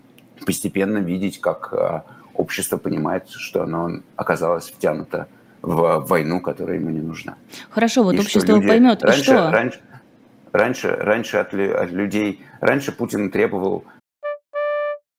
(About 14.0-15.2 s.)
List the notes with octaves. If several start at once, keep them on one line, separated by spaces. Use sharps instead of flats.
D5
D5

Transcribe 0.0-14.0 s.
постепенно видеть, как а, общество понимает, что оно оказалось втянуто в войну, которая ему не нужна. Хорошо, вот и общество люди... поймет, раньше, что? Раньше, раньше, раньше от, от людей, раньше Путин требовал